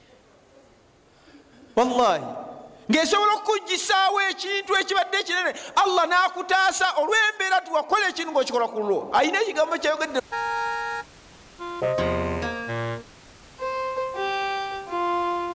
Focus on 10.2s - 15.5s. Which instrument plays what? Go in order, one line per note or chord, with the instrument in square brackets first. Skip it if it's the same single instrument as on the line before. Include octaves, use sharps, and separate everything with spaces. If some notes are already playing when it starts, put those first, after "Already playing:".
[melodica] A#4 G#5 A#5
[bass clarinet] F4
[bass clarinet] C3 [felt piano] C5 D#5
[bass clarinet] E2 [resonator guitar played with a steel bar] C3 F3
[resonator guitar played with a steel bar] A#3
[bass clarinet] A#2
[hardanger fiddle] C5
G4
F4